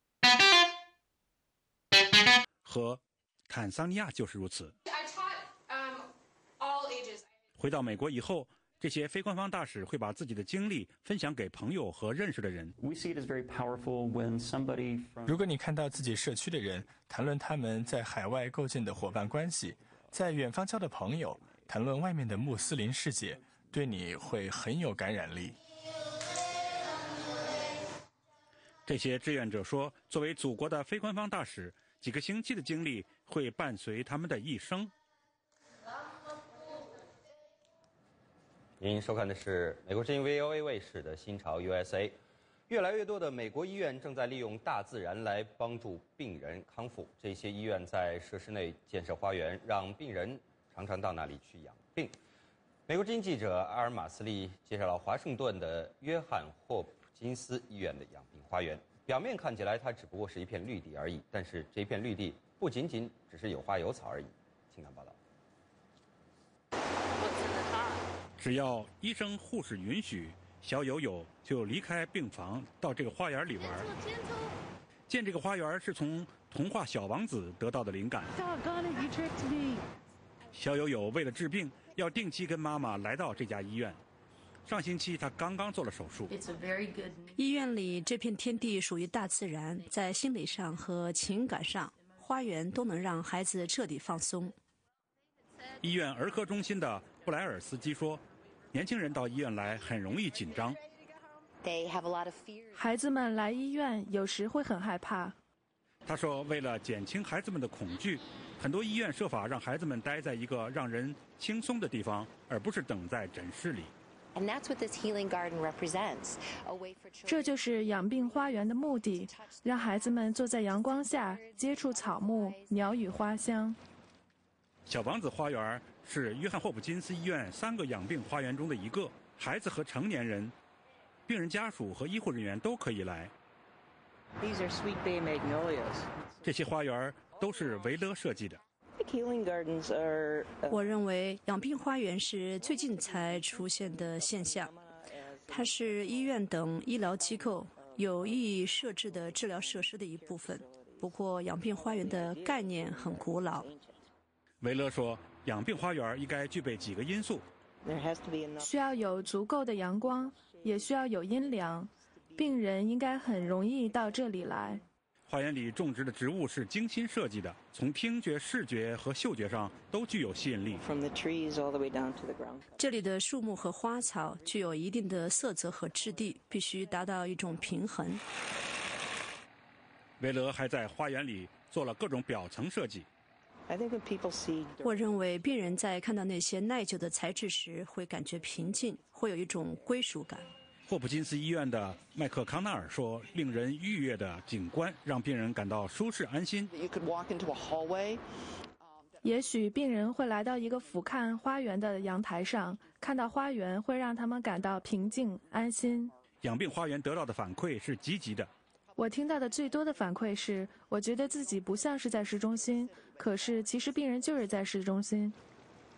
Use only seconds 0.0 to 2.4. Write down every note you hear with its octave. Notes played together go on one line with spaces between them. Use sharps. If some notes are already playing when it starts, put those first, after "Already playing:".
B3
G4
F4
G3
G#3
B3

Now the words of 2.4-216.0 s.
和坦桑尼亚就是如此。回到美国以后，这些非官方大使会把自己的经历分享给朋友和认识的人。如果你看到自己社区的人谈论他们在海外构建的伙伴关系。在远方交的朋友，谈论外面的穆斯林世界，对你会很有感染力。这些志愿者说，作为祖国的非官方大使，几个星期的经历会伴随他们的一生。您收看的是美国之音 VOA 卫视的《新潮 USA》。越来越多的美国医院正在利用大自然来帮助病人康复。这些医院在设施内建设花园，让病人常常到那里去养病。美国之音记者阿尔马斯利介绍了华盛顿的约翰霍普金斯医院的养病花园。表面看起来，它只不过是一片绿地而已，但是这片绿地不仅仅只是有花有草而已。请看报道。只要医生护士允许。小友友就离开病房，到这个花园里玩。建这个花园是从童话《小王子》得到的灵感。小友友为了治病，要定期跟妈妈来到这家医院。上星期他刚刚做了手术。医院里这片天地属于大自然，在心理上和情感上，花园都能让孩子彻底放松。医院儿科中心的布莱尔斯基说：“年轻人到医院来很容易紧张。孩子们来医院有时会很害怕。”他说：“为了减轻孩子们的恐惧，很多医院设法让孩子们待在一个让人轻松的地方，而不是等在诊室里。”这就是养病花园的目的，让孩子们坐在阳光下，接触草木、鸟语花香。小王子花园是约翰霍普金斯医院三个养病花园中的一个，孩子和成年人、病人家属和医护人员都可以来。These are sweet bay magnolias. 这些花园都是维勒设计的。我认为养病花园是最近才出现的现象，它是医院等医疗机构有意设置的治疗设施的一部分。不过，养病花园的概念很古老。维勒说，养病花园应该具备几个因素：需要有足够的阳光，也需要有阴凉，病人应该很容易到这里来。花园里种植的植物是精心设计的，从听觉、视觉和嗅觉上都具有吸引力。这里的树木和花草具有一定的色泽和质地，必须达到一种平衡。维勒还在花园里做了各种表层设计。我认为病人在看到那些耐久的材质时，会感觉平静，会有一种归属感。霍普金斯医院的麦克康纳尔说：“令人愉悦的景观让病人感到舒适安心。也许病人会来到一个俯瞰花园的阳台上，看到花园会让他们感到平静安心。养病花园得到的反馈是积极的。我听到的最多的反馈是，我觉得自己不像是在市中心，可是其实病人就是在市中心。